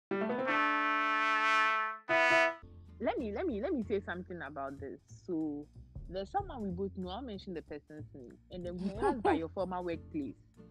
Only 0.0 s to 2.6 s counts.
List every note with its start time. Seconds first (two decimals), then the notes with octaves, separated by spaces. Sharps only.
0.11 G3
0.21 A3
0.29 B3
0.38 C4
0.48 A3 D4
2.09 B3 E4
2.30 E4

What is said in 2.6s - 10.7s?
let me let me let me say something about this. So there's someone we both know. I'll mention the person's name, and then we passed by your former workplace,